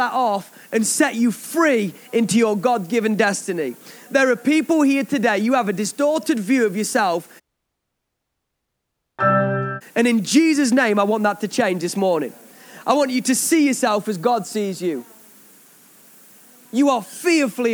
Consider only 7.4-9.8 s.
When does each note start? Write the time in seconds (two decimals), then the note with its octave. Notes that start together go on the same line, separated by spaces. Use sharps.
9.19 C3 G3 D5 E6 G6 A6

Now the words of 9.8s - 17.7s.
and in Jesus' name, I want that to change this morning. I want you to see yourself as God sees you. You are fearfully